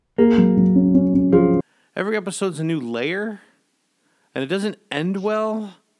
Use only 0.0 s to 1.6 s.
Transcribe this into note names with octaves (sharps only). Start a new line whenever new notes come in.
A#3 G#4
F#3
F#3
C#4
C#4
C#4
F3 G#4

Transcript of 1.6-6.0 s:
every episode's a new layer and it doesn't end well,